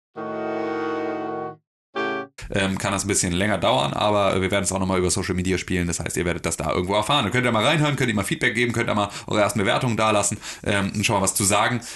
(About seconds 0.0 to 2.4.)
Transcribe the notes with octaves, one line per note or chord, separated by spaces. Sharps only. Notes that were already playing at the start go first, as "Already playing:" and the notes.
A2 D#3 F#4
A2 C#3 C#4 G4 F#5 G5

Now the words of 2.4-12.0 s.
ähm, kann das ein bisschen länger dauern, aber wir werden es auch nochmal über Social Media spielen. Das heißt, ihr werdet das da irgendwo erfahren. Dann könnt ihr mal reinhören, könnt ihr mal Feedback geben, könnt ihr mal eure ersten Bewertungen dalassen ähm, und schon mal was zu sagen.